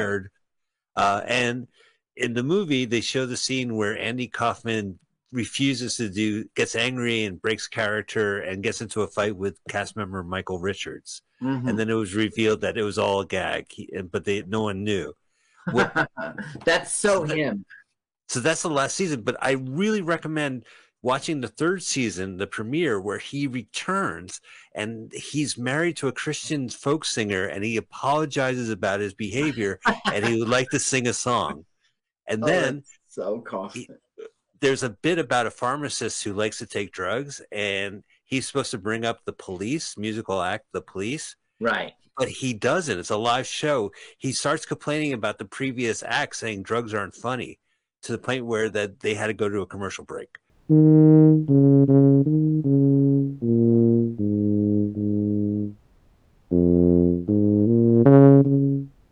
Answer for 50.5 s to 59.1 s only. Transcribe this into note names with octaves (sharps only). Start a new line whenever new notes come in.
D#3
C#3
C#3
D#3
C#3
A#2
G#2
G#2
F2
G#2
A#2
C#3
C#3